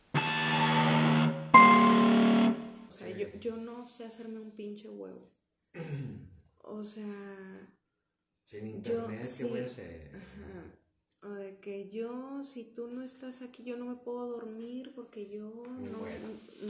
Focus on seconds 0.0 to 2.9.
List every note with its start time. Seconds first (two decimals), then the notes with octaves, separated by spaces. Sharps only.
0.15 D#2 A5
1.54 G3 A#3 C6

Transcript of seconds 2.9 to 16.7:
sea, Sí. yo, yo no sé hacerme un pinche huevo. O sea, Sin Yo, internet, ¿qué sí. voy a hacer? Ajá. O de que yo, si tú no estás aquí, yo no me puedo dormir porque yo no,